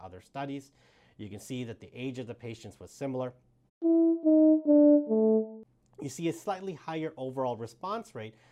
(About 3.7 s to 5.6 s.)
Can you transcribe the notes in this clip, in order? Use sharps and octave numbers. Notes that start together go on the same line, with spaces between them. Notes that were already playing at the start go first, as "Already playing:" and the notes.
E4
D#4
D4
A3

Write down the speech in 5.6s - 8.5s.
You see a slightly higher overall response rate,